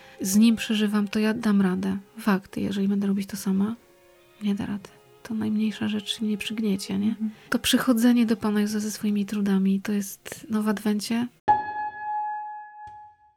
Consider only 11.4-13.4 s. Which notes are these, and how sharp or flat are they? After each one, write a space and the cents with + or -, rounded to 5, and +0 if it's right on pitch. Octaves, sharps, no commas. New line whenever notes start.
G#5 +25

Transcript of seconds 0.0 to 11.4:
z nim przeżywam, to ja dam radę. Fakt, jeżeli będę robić to sama, nie da rady. To najmniejsza rzecz mnie przygniecie, nie? Mhm. To przychodzenie do Pana Jezusa ze swoimi trudami, to jest nowa adwencie.